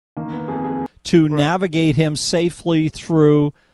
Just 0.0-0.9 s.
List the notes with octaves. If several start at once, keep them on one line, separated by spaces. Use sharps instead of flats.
D#3 A#3
B3
F2 G#4
G#4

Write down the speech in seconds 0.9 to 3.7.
to navigate him safely through